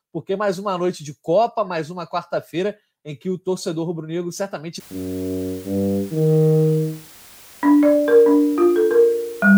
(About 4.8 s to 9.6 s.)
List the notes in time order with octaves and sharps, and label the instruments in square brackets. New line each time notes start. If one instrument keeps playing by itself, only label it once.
[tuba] F#2
G2
D#3
[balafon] D4
D5
A#4
D4
F4
A4
A#4
G3